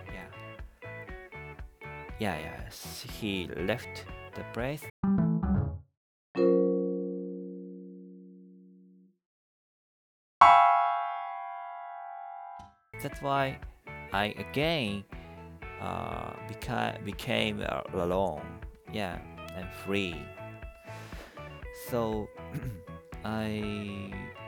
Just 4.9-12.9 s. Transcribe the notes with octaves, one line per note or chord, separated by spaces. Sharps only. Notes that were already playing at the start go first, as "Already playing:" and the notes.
G3
E3 A3
C#2 F#3 G3
E2 G#2 C#3
F#3 C#4 F4 A#4 C5
F5 G5 G#5 B5 C#6 E6